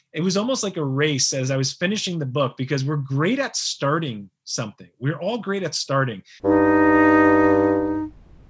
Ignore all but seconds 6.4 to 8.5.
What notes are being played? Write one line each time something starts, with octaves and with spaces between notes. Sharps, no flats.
G2 D#4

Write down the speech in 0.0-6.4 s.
it was almost like a race as I was finishing the book because we're great at starting something. We're all great at starting.